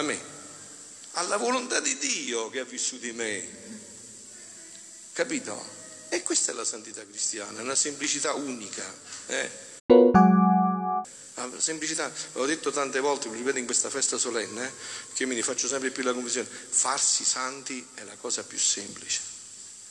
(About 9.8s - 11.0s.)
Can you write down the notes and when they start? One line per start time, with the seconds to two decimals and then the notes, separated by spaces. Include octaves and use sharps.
9.90 B3 F4 F#4 A#4 B4 C#5
10.14 F#3 G#3 F#5 G#5 D6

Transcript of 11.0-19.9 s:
La semplicità, l'ho detto tante volte, mi ripeto in questa festa solenne, eh? che mi ne faccio sempre più la convinzione, farsi santi è la cosa più semplice.